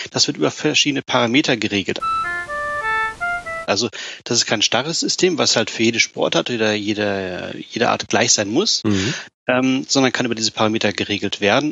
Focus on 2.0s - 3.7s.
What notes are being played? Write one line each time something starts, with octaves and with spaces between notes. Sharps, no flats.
E6
F4
D5
A4
F5
E5